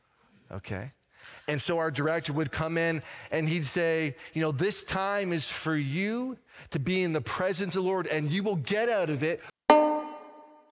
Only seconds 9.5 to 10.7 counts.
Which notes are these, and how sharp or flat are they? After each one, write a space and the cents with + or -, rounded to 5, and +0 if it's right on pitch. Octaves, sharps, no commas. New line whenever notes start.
D#4 -45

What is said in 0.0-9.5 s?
okay? And so our director would come in and he'd say, You know, this time is for you to be in the presence of the Lord, and you will get out of it